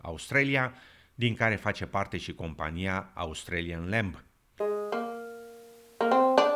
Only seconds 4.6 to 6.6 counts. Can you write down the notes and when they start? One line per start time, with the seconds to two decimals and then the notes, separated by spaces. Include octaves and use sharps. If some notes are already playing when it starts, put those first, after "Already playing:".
Already playing: G#3
4.92 A#3
6.01 A#3
6.11 C4
6.38 D4